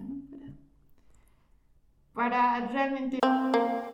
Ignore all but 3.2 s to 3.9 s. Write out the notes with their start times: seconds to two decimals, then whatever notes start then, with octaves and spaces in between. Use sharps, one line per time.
3.23 C4
3.54 A#3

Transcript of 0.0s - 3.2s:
¿no? Para, para realmente